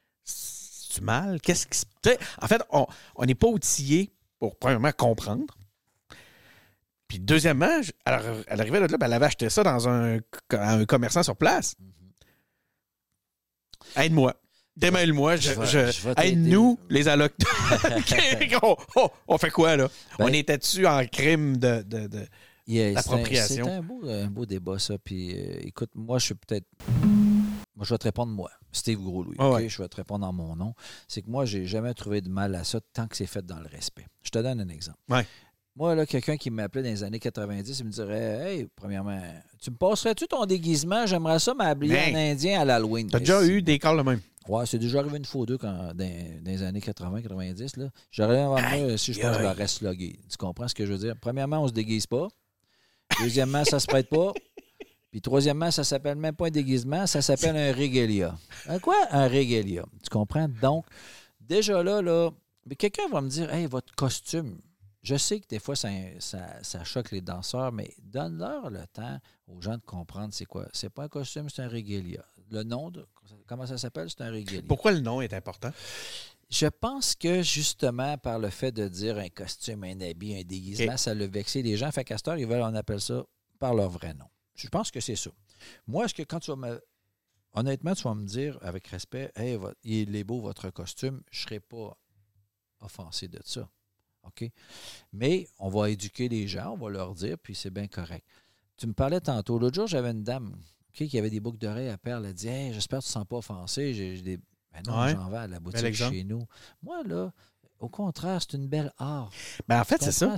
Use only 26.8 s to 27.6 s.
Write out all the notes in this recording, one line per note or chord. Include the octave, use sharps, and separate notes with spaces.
A#2
D#3
G#3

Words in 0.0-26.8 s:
C'est mal? Qu'est-ce qui se... En fait, on on n'est pas outillé pour, premièrement, comprendre. Puis deuxièmement, elle, elle arrivait de là, ben, elle avait acheté ça dans un, un commerçant sur place. Aide-moi. Démêle-moi, je, Je je- aide-nous, les allochtones. on, on- on fait quoi, là? Ben- on était-tu en crime de. de, de- Yeah, c'est un- beau, un beau débat, ça. Puis, euh, écoute, moi, je suis peut-être.